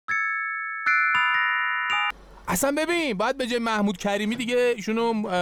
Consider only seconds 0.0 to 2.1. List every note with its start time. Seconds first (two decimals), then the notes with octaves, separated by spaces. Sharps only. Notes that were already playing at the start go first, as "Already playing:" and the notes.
0.08 E6 G#6 A6 C#7
0.86 E6 F#6 A6 C7 D7
1.15 B5 D#6 A6 F7
1.34 A#6
1.90 G#5 D#6 D7 F7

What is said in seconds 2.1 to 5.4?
اصلا ببین باید به جای محمود کریمی دیگه ایشونو